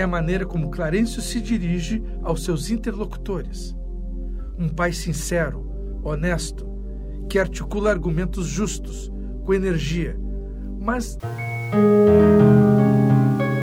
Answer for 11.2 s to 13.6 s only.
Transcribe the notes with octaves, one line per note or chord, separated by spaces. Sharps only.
A#2
C#7
G#3
E2
D#4
C3
C#4
C3
C#5